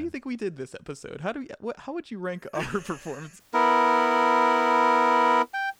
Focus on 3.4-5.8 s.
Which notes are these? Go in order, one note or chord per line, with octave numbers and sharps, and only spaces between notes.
B3 E4 A#4
G5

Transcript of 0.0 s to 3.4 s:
you think we did this episode? How do we what how would you rank our performance